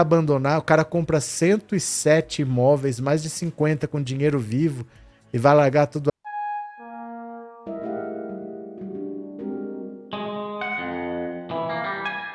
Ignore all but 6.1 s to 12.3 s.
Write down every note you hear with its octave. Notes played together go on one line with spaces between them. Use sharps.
G#5
A#3
G3 G#3 E4 A#4 D#5 E5
A3 D#4 G4 G#4 F5 F#5
G3
G3 F#4
D4
G#3 C4 F#4 G4 A#4
G#3
F#5
F2
E3
A#3
G3
G#5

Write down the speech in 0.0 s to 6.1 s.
abandonar? O cara compra 107 imóveis, mais de 50 com dinheiro vivo e vai largar tudo